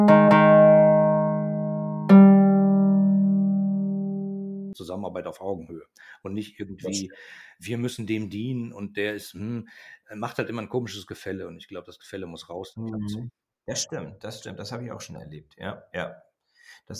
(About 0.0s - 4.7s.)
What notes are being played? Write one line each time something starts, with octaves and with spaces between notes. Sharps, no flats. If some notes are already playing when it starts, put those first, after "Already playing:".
Already playing: G#3
D#3
D#3
G3